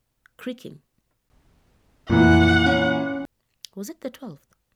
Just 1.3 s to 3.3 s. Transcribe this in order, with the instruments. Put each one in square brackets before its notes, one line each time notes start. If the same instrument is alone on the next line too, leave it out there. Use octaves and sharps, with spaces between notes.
[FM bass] F2 [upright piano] A#2 E3 [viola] F#5
[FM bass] C#4